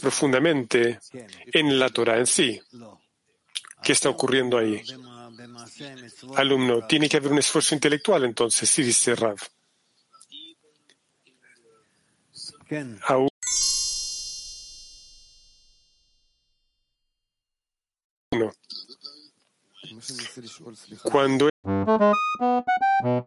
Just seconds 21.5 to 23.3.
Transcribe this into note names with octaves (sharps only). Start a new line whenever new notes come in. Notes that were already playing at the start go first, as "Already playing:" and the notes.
G2
A3
G#3
D#6
B3
F#5
G5
B2